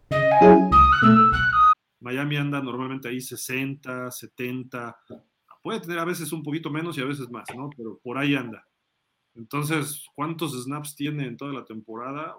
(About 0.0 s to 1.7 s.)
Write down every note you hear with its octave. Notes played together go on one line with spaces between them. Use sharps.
C#3 D#5
G#5
F#3 C#4 E4 G#4
C#2 D#6
F#6
B2 A3 E6
B1 F#6
D#6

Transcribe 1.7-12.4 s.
Miami anda normalmente ahí 60, 70, puede tener a veces un poquito menos y a veces más, ¿no? Pero por ahí anda. Entonces, ¿cuántos snaps tiene en toda la temporada?